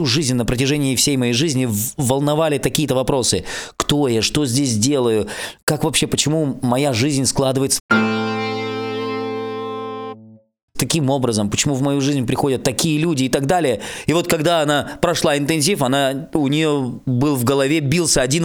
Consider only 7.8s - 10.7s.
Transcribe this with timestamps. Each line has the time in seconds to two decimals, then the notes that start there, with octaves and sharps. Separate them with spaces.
7.91 A2 C4 A4 F6